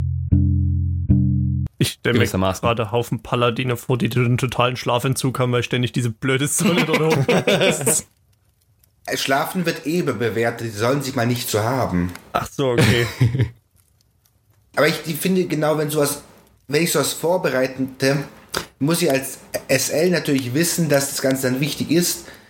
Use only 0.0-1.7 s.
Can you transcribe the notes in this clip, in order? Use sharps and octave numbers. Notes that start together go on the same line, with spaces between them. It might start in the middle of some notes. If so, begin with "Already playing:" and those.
Already playing: F2 C3
F2 C3 G3 D4
F2 C3 G3 D4